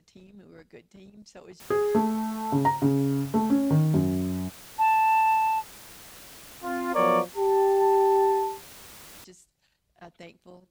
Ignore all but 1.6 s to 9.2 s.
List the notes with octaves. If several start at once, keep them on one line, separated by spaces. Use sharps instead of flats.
G#4
A3
C#3
A#5
C#3
A3
C#4
D#3
F#2
A5
C4 F4
F3 F#3 B3 A#4 C#5 D5
G4 A5